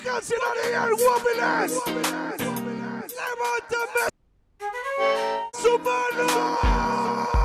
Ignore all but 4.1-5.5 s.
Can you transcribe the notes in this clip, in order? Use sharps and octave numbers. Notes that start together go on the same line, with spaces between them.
G#4
B4
C#5
A3 C#4 G4
A#5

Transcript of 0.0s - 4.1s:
cancelar el Wobbeless. Levántame